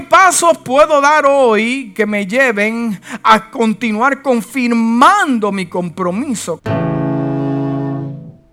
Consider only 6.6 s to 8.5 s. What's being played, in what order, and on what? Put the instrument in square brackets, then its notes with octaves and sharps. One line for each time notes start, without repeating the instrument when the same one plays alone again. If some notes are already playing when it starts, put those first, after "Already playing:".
[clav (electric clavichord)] A1 A3 [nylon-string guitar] A2 [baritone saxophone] C#3